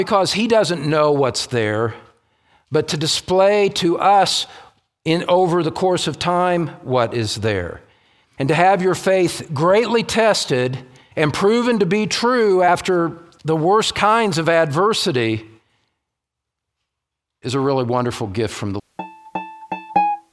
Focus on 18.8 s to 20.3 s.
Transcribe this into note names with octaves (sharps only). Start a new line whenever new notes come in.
A5
A5
A5
G#5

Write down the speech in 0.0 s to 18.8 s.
because He doesn't know what's there, but to display to us in over the course of time what is there. And to have your faith greatly tested and proven to be true after the worst kinds of adversity is a really wonderful gift from the